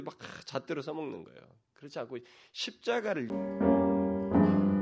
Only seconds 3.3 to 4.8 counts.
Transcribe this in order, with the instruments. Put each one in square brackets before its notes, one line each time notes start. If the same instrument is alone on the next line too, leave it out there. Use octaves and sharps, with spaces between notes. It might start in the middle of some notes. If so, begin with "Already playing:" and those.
Already playing: [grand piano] G3 A#3 C#4
G3 A#3 C#4
G2 F3 G#3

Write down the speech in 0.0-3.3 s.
막 잣대로 써먹는 거예요. 그렇지 않고 십자가를